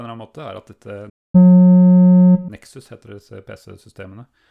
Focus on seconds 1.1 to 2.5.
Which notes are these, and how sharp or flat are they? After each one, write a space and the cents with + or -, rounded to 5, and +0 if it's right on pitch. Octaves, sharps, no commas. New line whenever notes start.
F#3 -35